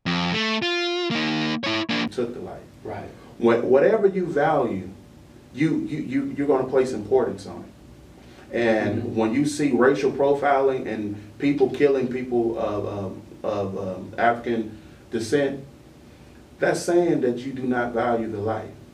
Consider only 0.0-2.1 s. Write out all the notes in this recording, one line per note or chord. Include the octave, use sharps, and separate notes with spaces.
F2
A3
F4
A#3 D#4
E4 C#5
A#3 D4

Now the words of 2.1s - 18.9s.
took the life. Right. When, whatever you value, you, you, you, you're going to place importance on it. And Mhm. when you see racial profiling and people killing people of, um, of um, African descent, that's saying that you do not value the life.